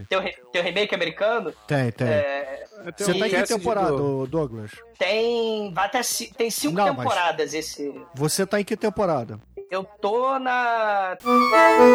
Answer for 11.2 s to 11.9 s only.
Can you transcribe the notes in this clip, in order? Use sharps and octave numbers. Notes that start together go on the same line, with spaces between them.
B3 D6
C#6
E4 A4 E5
A4
B3 B4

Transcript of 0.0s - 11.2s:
Tem o, re... tem o remake americano? Tem, tem. É... Você tá em que temporada, do... Douglas? Tem. Vai até tem cinco Não, temporadas esse. Você tá em que temporada? Eu tô na